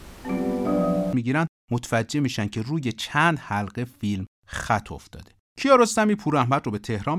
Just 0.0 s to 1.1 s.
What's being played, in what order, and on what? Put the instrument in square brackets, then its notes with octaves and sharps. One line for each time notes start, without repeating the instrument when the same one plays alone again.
[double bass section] G3 [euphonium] B3 [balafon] C4 F4
[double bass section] F3 [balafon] F#3 E5 [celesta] D4 D5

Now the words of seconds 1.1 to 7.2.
می‌گیرن متوجه میشن که روی چند حلقه فیلم خط افتاده. کیارستمی پور احمد رو به تهران